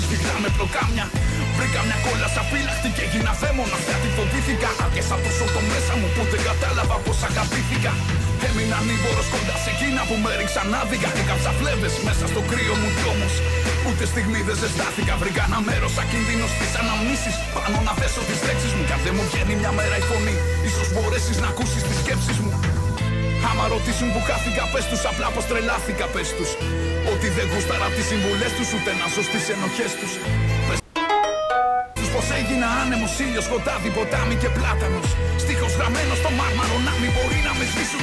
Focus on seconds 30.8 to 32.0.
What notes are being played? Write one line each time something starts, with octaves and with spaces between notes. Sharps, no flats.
E4
G#4
D#5
B3